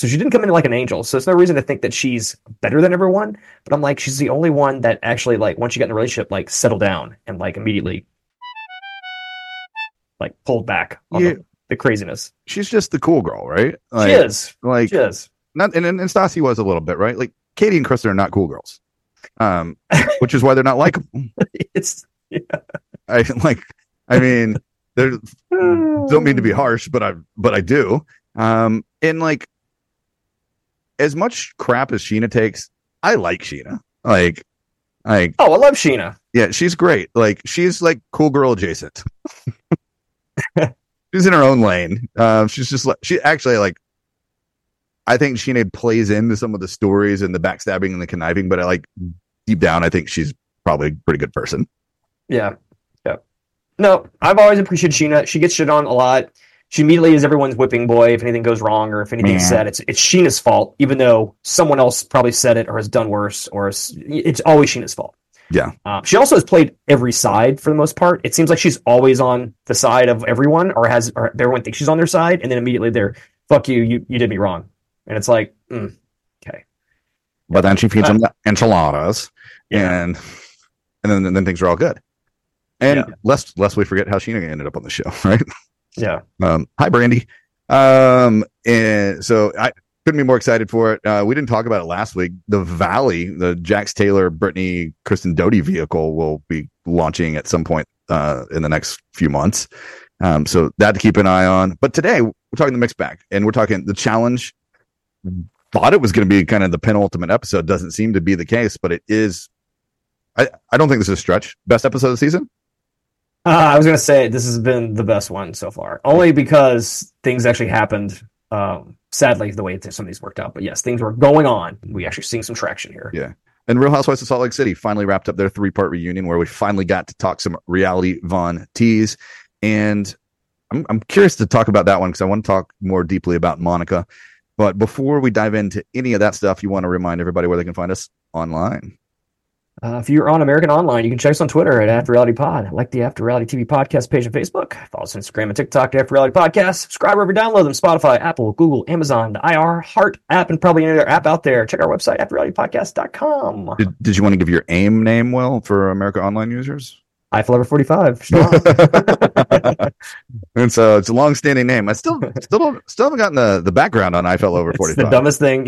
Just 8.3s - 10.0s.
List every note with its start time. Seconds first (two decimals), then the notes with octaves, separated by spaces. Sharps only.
8.41 B5
8.54 A5
8.68 F#5
8.81 G5
9.02 F#5
9.75 A5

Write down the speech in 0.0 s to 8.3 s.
So she didn't come in like an angel. So there's no reason to think that she's better than everyone. But I'm like, she's the only one that actually like once she got in a relationship, like settled down and like immediately